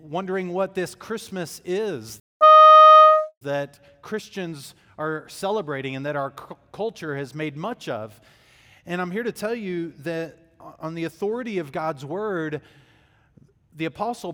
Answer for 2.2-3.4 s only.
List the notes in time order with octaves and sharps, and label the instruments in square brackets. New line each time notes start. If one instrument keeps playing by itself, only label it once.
[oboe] D#5